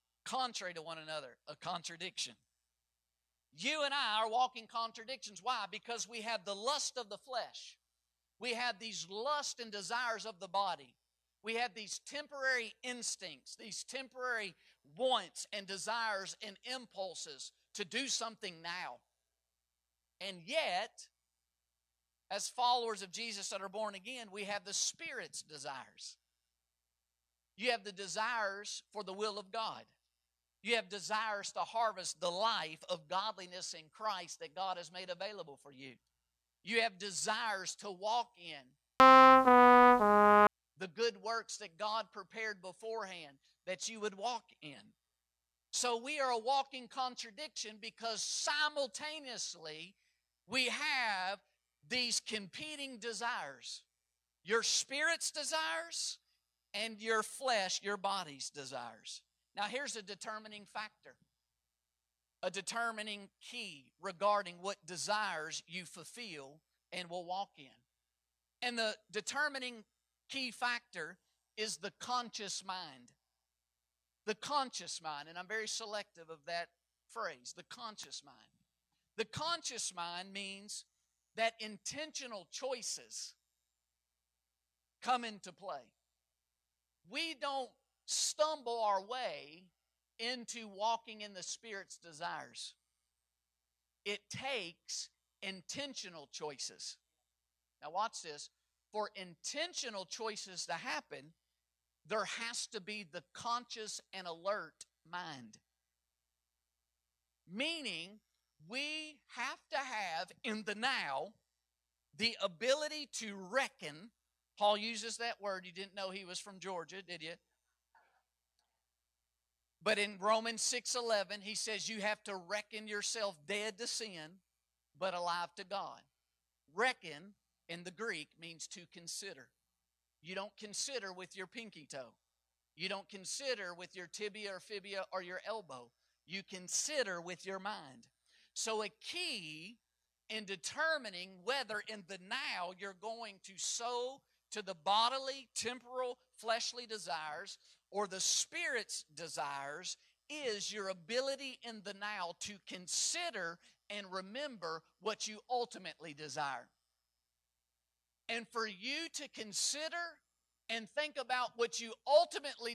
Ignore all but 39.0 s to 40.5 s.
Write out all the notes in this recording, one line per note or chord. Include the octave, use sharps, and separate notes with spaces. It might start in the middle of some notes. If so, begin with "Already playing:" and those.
Already playing: C4
B3
G#3